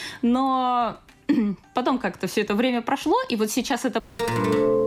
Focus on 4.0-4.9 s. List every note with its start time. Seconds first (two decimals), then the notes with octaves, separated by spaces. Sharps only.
4.19 A#3
4.28 A#2
4.36 G2
4.44 A3
4.52 C3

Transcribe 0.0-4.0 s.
Но Потом как-то все это время прошло, и вот сейчас это